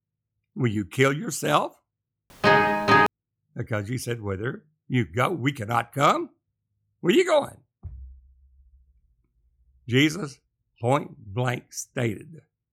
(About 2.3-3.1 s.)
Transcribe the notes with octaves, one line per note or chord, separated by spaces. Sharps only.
G#3 D#4 G#4
G#3 D#4 G#4